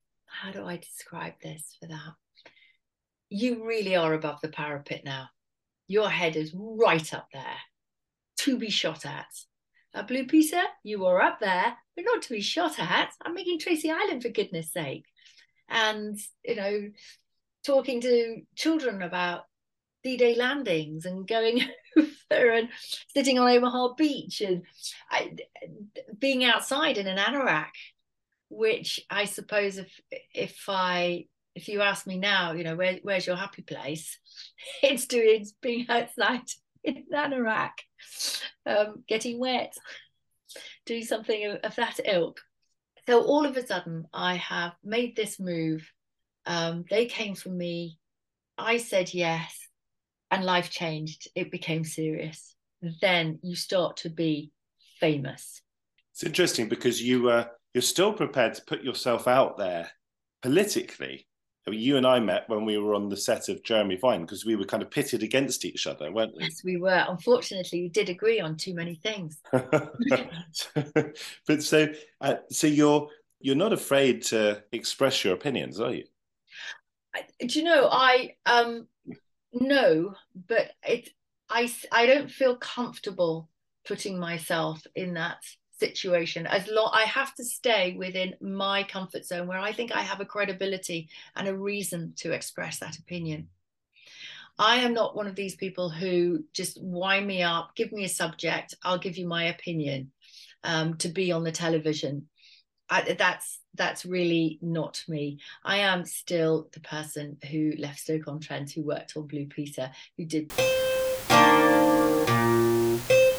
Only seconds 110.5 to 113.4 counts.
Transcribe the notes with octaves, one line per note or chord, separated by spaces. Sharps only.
C5
D#3 A#3 D4 C5
A#2
C5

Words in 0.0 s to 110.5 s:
How do I describe this for that? you really are above the parapet now. Your head is right up there to be shot at. A Blue Peter, you are up there, but not to be shot at. I'm making Tracy Island for goodness sake. And, you know, talking to children about D-Day landings and going over and sitting on Omaha Beach and I, being outside in an anorak, which I suppose if if I if you ask me now, you know, where, where's your happy place? It's doing it's being outside in Anorak, um, getting wet, doing something of, of, that ilk. So all of a sudden, I have made this move. Um, they came for me. I said yes, and life changed. It became serious. Then you start to be famous. It's interesting because you uh, you're still prepared to put yourself out there politically you and I met when we were on the set of Jeremy Vine because we were kind of pitted against each other, weren't we? Yes, we were. Unfortunately, we did agree on too many things. but so, uh, so you're you're not afraid to express your opinions, are you? I, do you know I um no, but it I I don't feel comfortable putting myself in that situation as long i have to stay within my comfort zone where i think i have a credibility and a reason to express that opinion. I am not one of these people who just wind me up give me a subject i'll give you my opinion um, to be on the television. I, that's that's really not me. I am still the person who left Stoke-on-Trent, who worked on Blue Peter, who did